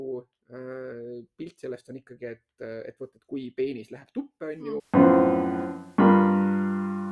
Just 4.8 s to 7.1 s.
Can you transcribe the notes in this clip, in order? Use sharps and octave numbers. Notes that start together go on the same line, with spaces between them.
F#2 A2 F3 B3 C4 F4
G2 F4 A#4 B5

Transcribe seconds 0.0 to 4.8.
äh, pilt sellest on ikkagi, et, et vot, et kui peenis läheb tuppe, on ju